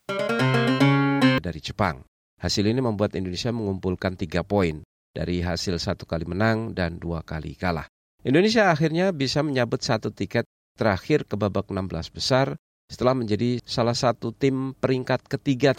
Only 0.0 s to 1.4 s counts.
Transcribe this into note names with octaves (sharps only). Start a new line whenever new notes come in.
G3
G#3
A#3
C3 C4
A#3
C4
C#3 C#4
C3 C4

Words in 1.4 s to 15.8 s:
dari Jepang. Hasil ini membuat Indonesia mengumpulkan 3 poin dari hasil satu kali menang dan dua kali kalah. Indonesia akhirnya bisa menyabet satu tiket terakhir ke babak 16 besar setelah menjadi salah satu tim peringkat ketiga